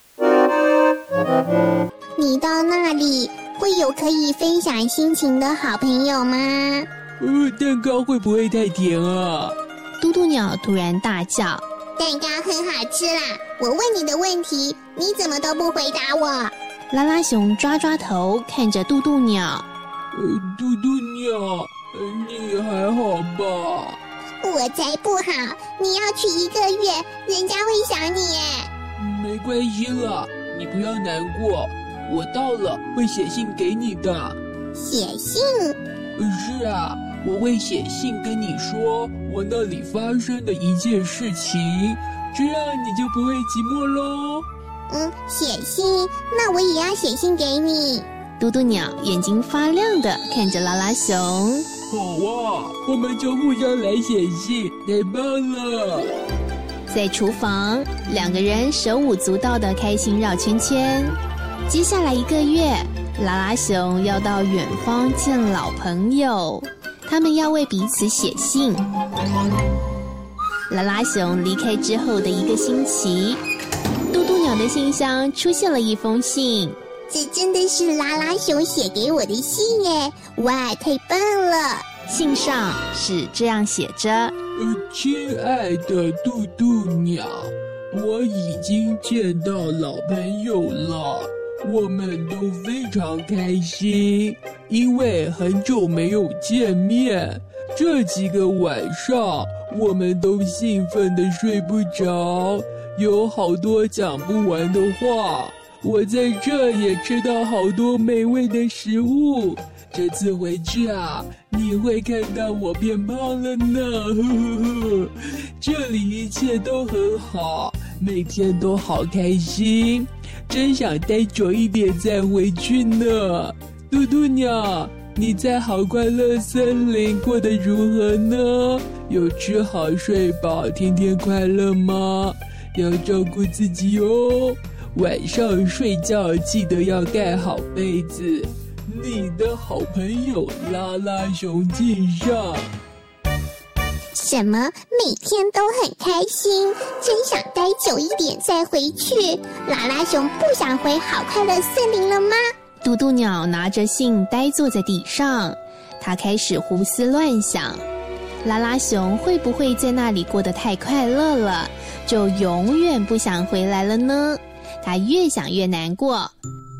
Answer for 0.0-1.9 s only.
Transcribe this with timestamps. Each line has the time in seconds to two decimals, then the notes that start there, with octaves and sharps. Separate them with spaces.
0.20 C4 D#4 F4 F#4 A#4 D5
0.47 D#4 C5 D5
1.11 G#2 F3 C#5
1.24 C3 E3 C4 D#5
1.44 A2 F3 D4